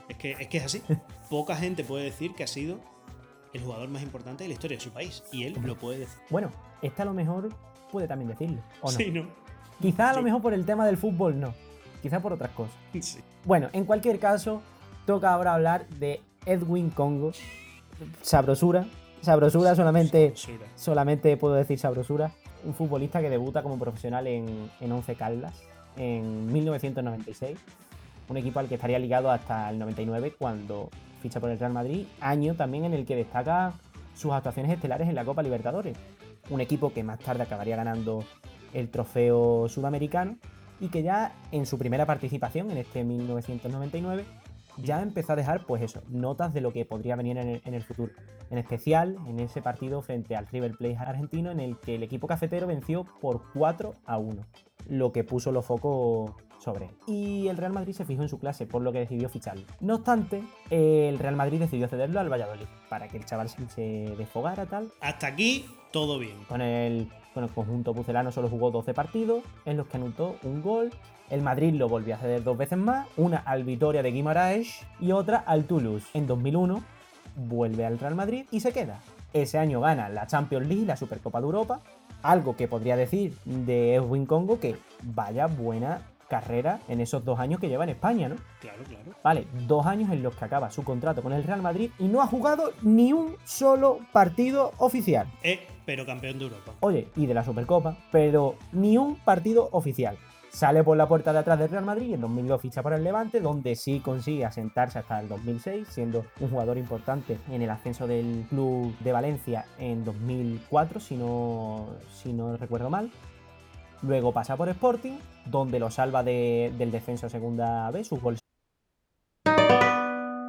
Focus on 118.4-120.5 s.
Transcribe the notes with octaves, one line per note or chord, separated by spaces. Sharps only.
D#4
D5
B3
B4